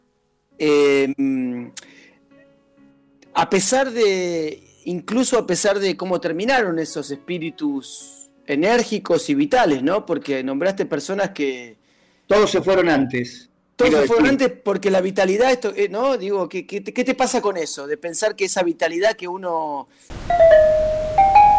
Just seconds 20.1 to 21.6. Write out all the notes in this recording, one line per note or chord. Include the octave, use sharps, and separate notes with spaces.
F5
E5
D#5
G5
G#5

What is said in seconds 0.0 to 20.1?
eh, a pesar de. Incluso a pesar de cómo terminaron esos espíritus enérgicos y vitales, ¿no? Porque nombraste personas que. Todos se fueron antes. Todos se fueron antes porque la vitalidad, esto, eh, ¿no? Digo, ¿qué, ¿qué, te pasa con eso? De pensar que esa vitalidad que uno